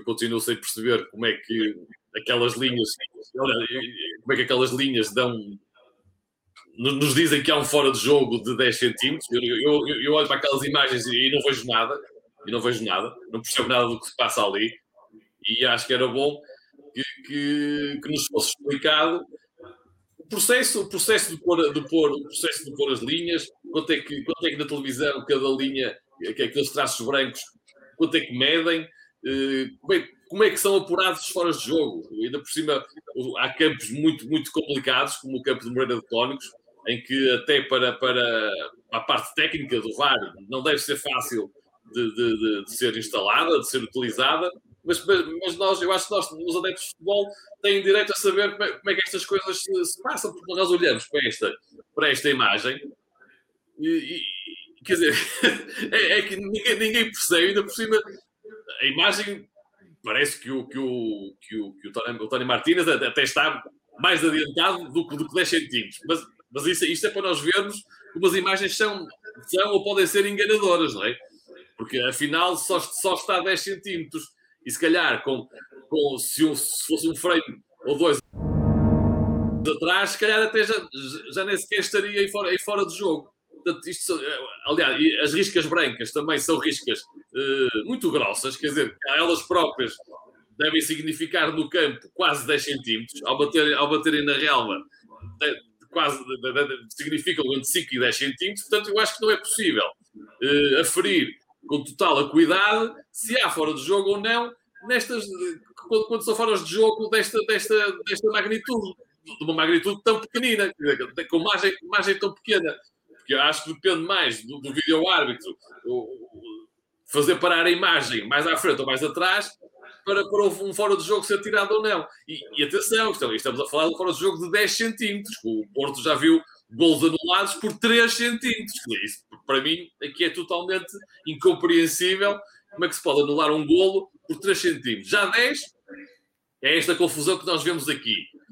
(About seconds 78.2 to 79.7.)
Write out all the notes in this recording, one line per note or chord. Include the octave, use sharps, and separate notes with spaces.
G1 D2 G#2 D#3 A3 A#3